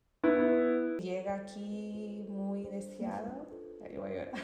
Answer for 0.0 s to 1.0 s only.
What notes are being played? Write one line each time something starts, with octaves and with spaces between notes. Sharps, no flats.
B3 E4